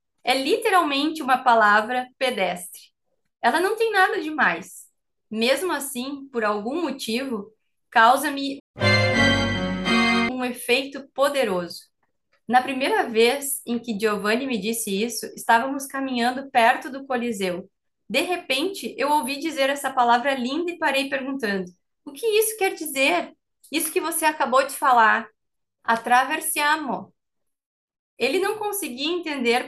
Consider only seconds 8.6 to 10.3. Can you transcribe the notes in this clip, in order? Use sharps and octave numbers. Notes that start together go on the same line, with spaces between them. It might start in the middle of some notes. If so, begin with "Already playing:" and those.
G#2 B2 C5 D5 F5 C7
G1 A#3 C#4 G6 B6
F#3
A#3 F#4 D#6 G6 C7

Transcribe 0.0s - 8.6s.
é literalmente uma palavra pedestre. Ela não tem nada de mais. Mesmo assim, por algum motivo, causa-me